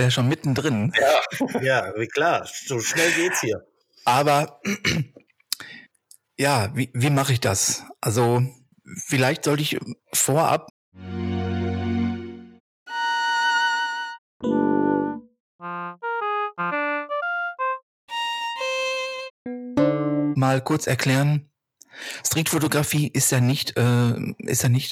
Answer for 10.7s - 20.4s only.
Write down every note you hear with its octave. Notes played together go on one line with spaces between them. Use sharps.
F#2 A#3 F4 F#5
A#5 F#6
G1 A3 A#3 D4 B4
F3
A#4
G#4
F3
D4
D5
F5
C5
A#5
C5
B3
D3 D4 D#4 C5 D5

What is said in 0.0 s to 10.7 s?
wir ja schon mittendrin. Ja, ja klar, so schnell geht's hier. Aber ja, wie, wie mache ich das? Also vielleicht sollte ich vorab